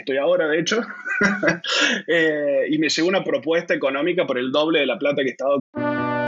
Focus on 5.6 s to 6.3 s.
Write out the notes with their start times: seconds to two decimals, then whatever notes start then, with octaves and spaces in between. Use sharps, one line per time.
5.76 B2 D4
5.98 B2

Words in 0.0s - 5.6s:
estoy ahora, de hecho, eh, y me llegó una propuesta económica por el doble de la plata que estaba